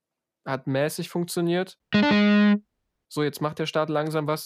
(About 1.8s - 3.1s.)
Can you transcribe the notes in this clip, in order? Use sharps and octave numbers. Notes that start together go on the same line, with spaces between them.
G#3
D4
G#3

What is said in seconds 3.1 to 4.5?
So, jetzt macht der Staat langsam was.